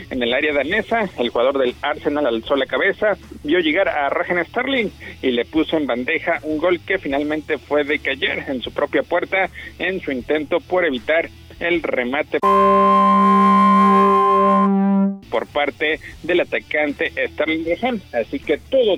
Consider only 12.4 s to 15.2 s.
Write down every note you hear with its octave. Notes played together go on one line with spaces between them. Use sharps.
G3 C6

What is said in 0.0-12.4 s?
en el área danesa. El jugador del Arsenal alzó la cabeza, vio llegar a Ragen Sterling y le puso en bandeja un gol que finalmente fue de caer en su propia puerta en su intento por evitar el remate